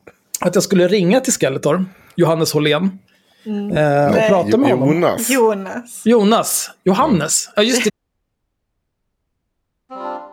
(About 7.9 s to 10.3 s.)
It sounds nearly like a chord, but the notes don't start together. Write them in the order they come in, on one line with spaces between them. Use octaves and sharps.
C4 G3 F4 D4